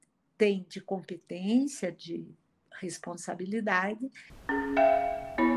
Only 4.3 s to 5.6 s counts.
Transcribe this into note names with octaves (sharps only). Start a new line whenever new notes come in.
C#4 G#4
E5 F5 G5
B3 E4 C#5 B5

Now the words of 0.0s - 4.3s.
tem de competência, de responsabilidade,